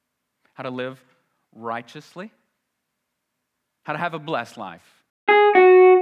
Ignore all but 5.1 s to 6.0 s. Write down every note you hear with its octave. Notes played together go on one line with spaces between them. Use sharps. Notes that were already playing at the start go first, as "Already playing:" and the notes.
G#4
F#4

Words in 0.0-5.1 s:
how to live righteously, how to have a blessed life.